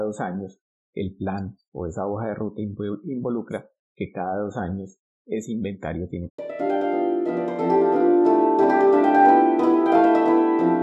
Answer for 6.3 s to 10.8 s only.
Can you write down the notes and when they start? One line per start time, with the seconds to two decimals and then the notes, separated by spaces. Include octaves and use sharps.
6.38 D5
6.49 E5
6.59 G3 D4 F4 F5
6.70 G5
6.81 F5
6.92 B3 E4
7.25 F3 B3 F4 E5
7.37 D5
7.48 C5
7.59 F3 C4 E4 A4
7.70 G4
7.81 F4
7.92 B3 D4 F4
8.25 A3 E4
8.59 G3 C4 E4 G4
8.70 G4
8.81 G4
8.92 A3 D4 F4 E5
9.04 G5
9.15 G5
9.25 B3 E4
9.59 B3 E4
9.86 G5
9.92 A3 E4 F5
10.04 E5
10.15 E5
10.25 B3 E4
10.59 F3 C4 F4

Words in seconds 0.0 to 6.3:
dos años el plan o esa hoja de ruta involucra que cada dos años ese inventario tiene